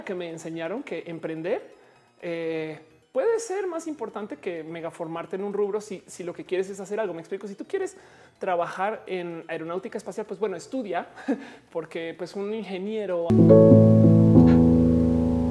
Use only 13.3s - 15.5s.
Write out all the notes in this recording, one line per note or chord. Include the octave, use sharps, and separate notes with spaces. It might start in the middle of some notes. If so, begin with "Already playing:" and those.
Already playing: A2 F#4
E3
A4 C#5
A2
E3
E2